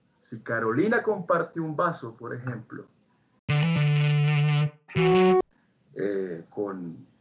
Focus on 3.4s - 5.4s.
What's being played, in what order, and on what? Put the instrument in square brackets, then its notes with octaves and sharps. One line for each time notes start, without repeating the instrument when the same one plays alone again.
[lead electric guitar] D3
E3
D3
[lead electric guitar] E3 [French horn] F#4
[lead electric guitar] F#3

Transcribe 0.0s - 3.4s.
Si Carolina comparte un vaso, por ejemplo,